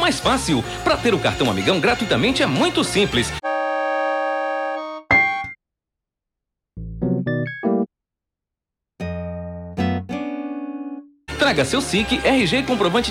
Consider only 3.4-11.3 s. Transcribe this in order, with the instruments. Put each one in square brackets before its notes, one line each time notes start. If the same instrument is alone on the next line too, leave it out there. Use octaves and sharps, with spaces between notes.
[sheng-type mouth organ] D#4 C#5 G5
D#4 C#6
[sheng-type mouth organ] G5 C#6 [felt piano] C7
[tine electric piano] A1
C3 F3 F#3 B3
B2 D#3 D5 A6
G#6 C#7
G3 A3 A#3 E4 G4
[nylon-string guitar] F2 D#5
F#2 A3 B3 F4 F#4 E5
B3 C#4 D4